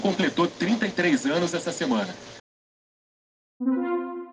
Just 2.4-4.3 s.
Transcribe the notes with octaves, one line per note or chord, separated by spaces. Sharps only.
B3
C4
B4
F4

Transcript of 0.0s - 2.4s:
completou 33 anos essa semana.